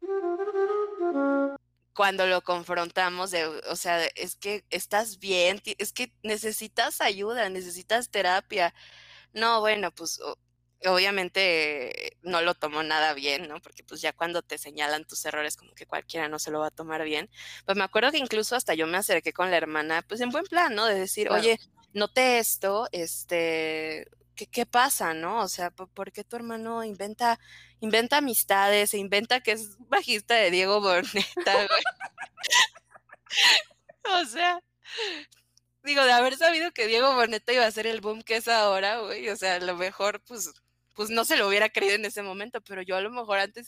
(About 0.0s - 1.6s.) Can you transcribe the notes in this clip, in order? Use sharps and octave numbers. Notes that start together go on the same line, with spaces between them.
F4
G4
F4
G4
G#4
G4
G#4
F4
C#4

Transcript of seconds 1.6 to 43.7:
cuando lo confrontamos, de, o sea, es que estás bien, es que necesitas ayuda, necesitas terapia. No, bueno, pues obviamente no lo tomó nada bien, ¿no? Porque pues ya cuando te señalan tus errores, como que cualquiera no se lo va a tomar bien. Pues me acuerdo que incluso hasta yo me acerqué con la hermana, pues en buen plan, ¿no? De decir, oye, noté esto, este, ¿qué, pasa, no? O sea, ¿por, qué tu hermano inventa, inventa amistades, e inventa que es bajista de Diego Boneta, güey? o sea, digo, de haber sabido que Diego Boneta iba a ser el boom que es ahora, güey, o sea, a lo mejor, pues, pues no se lo hubiera creído en ese momento, pero yo a lo mejor antes